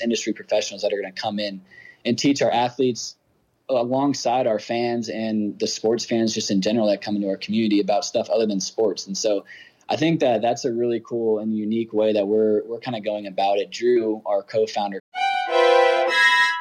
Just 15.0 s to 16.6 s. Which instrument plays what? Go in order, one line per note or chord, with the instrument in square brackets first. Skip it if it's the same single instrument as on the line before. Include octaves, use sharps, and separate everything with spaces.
[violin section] F#5 G5
F4 B4 C5 E5 G5
B5 E6 G#6 A#6 C7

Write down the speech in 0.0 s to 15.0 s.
industry professionals that are going to come in and teach our athletes alongside our fans and the sports fans just in general that come into our community about stuff other than sports. And so I think that that's a really cool and unique way that we're we're kind of going about it. Drew, our co-founder,